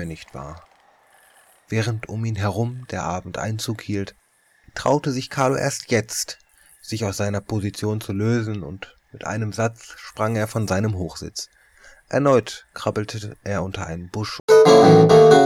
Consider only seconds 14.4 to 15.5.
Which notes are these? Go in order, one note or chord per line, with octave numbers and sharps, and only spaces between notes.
A4 B4 D#5
D3 F3 A#3 C#4 E4
F#2 A2 D#3 E3
D#2 D#3 A3 A#3
C#3 F#4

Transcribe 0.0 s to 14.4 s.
er nicht wahr. Während um ihn herum der Abend Einzug hielt, traute sich Carlo erst jetzt, sich aus seiner Position zu lösen und Mit einem Satz sprang er von seinem Hochsitz. Erneut krabbelte er unter einen Busch